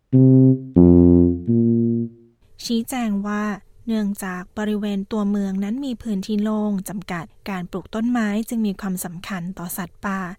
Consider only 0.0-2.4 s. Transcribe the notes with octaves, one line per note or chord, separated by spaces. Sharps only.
C3
F2
A#2